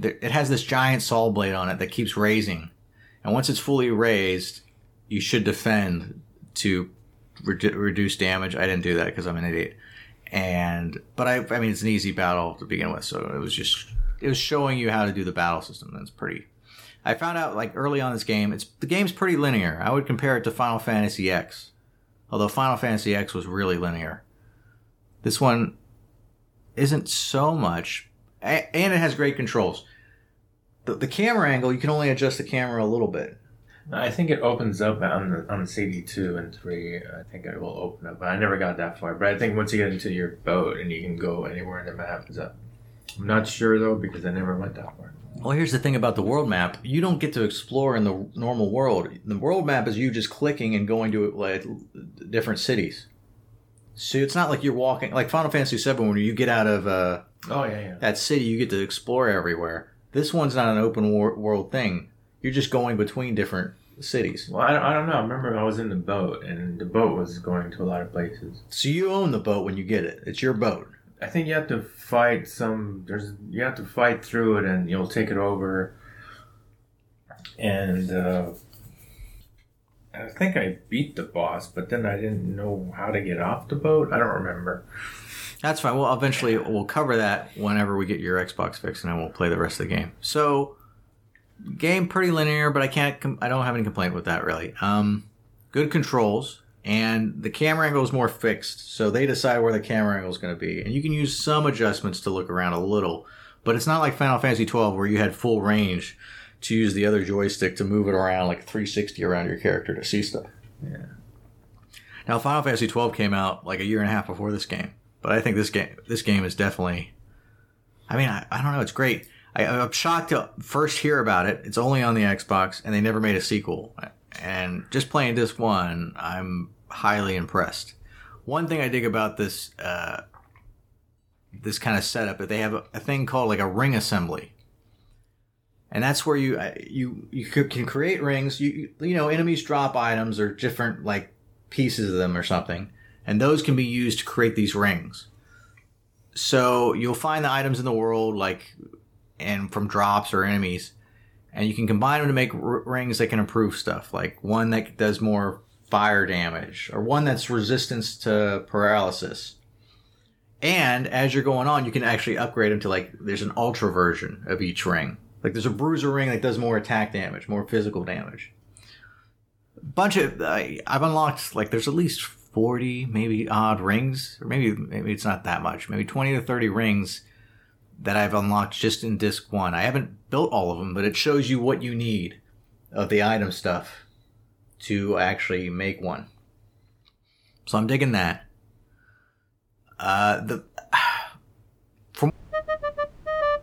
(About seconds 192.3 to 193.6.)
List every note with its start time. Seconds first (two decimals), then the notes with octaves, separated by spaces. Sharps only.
192.53 D#5
192.68 D#5
192.83 D5
192.98 D5
193.27 D#5
193.41 D5